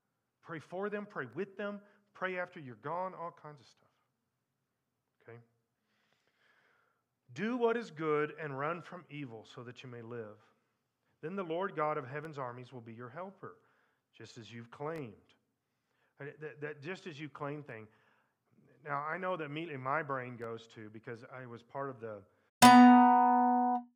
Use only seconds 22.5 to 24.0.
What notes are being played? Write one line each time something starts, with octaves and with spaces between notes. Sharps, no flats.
B3 A#5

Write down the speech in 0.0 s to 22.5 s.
Pray for them, pray with them, pray after you're gone, all kinds of stuff. Okay? Do what is good and run from evil so that you may live. Then the Lord God of heaven's armies will be your helper, just as you've claimed. That, that just as you claim thing. Now, I know that immediately my brain goes to, because I was part of the,